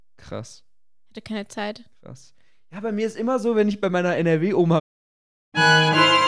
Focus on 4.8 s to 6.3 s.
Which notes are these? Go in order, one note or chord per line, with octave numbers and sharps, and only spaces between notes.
D#3 G#5 B5 F#6
E4 C5 C6 F6